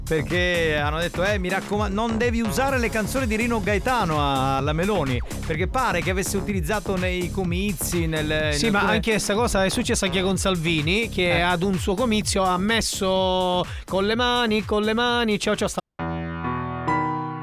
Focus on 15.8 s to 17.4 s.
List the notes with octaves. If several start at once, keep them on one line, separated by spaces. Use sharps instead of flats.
E2
B2
D#3 B5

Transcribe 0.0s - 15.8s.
perché hanno detto, eh, mi raccomando, non devi usare le canzoni di Rino Gaetano alla Meloni, perché pare che avesse utilizzato nei comizi, nel... Sì, ma alcune- anche questa cosa è successa anche con Salvini, che Eh. ad un suo comizio ha messo con le mani, con le mani, ciao ciao sta